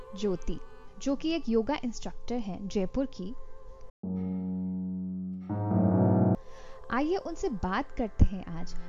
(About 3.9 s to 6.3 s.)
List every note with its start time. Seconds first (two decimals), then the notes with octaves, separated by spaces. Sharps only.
4.03 F#2
5.49 G#2
5.71 F#2 A2
5.91 G#2 B2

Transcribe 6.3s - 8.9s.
आइए उनसे बात करते हैं आज